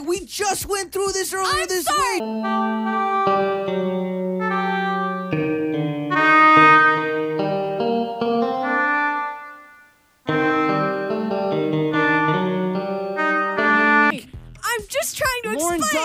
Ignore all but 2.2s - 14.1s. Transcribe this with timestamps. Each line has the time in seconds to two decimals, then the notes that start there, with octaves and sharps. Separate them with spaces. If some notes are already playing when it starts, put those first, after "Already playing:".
Already playing: A3
2.44 G4
2.86 G4
3.27 G3
3.68 F#3
4.40 A4
4.51 G4
5.33 D#3
5.74 D3
6.11 F#4
6.16 D#4
6.57 D#3
6.98 D#3
7.39 G3
7.80 A#3
8.21 A#3
8.42 C4
8.63 D4
10.28 D#3 C4
10.69 G3
11.10 A3
11.31 G3
11.52 D#3
11.73 D#3
11.93 D#3 D4
12.28 D#3
12.34 F#3
12.75 G3
13.17 D#4
13.58 A3 D4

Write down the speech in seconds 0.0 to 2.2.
We just went through this earlier I'm this sorry.